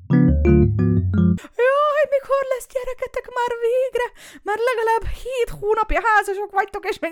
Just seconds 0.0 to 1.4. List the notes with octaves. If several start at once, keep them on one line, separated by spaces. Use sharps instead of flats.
C#3 F3 B3 D4
D2
D3 F#3 A3 F4
G#2
F3 B3 F#4
F#2
F3 G#3